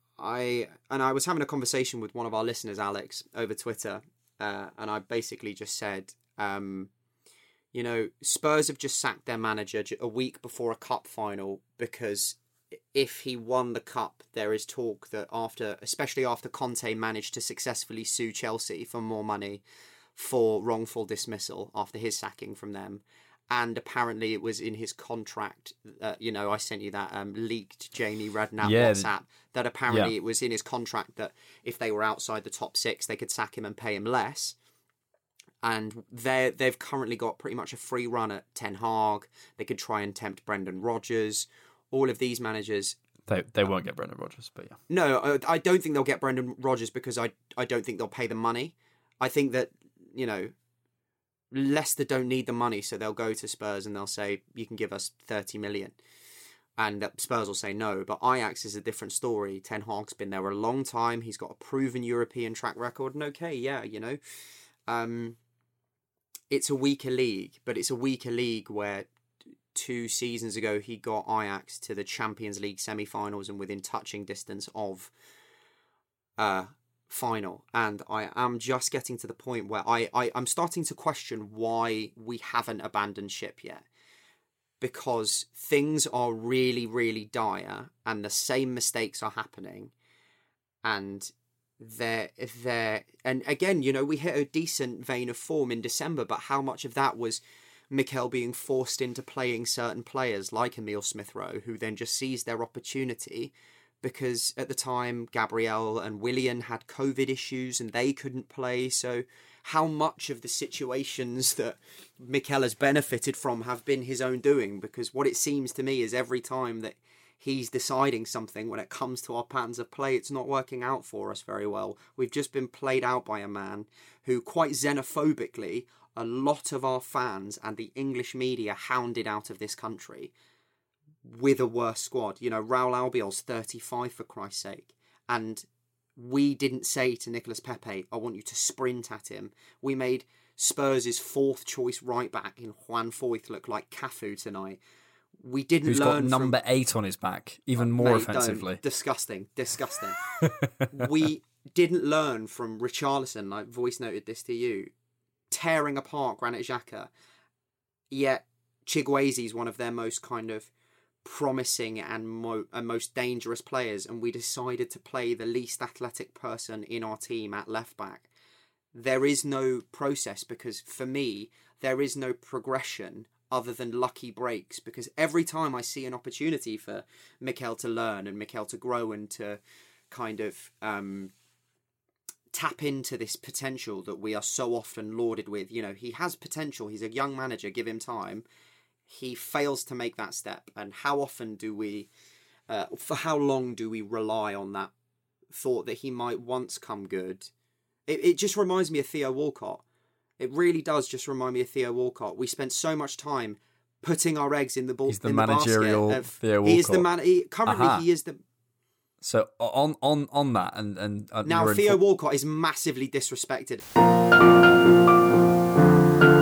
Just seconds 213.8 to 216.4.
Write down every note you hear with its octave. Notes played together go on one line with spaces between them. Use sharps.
A#2 F3 A#5
F6
A#2 F3 D6
F6
A#2 F3
D6
A#2 F3
F2 D3 F3
D3 F3 F6